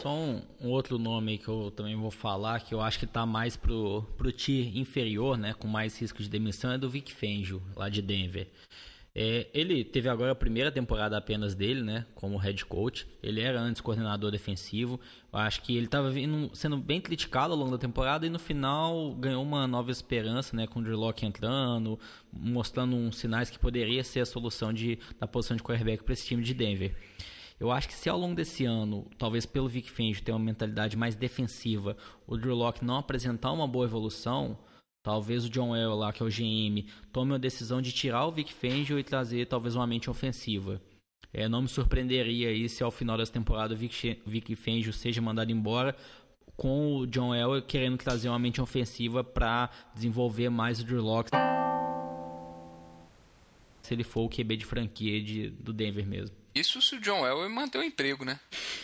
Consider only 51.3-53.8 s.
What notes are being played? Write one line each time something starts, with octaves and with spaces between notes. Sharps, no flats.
E2 C4 D5 A5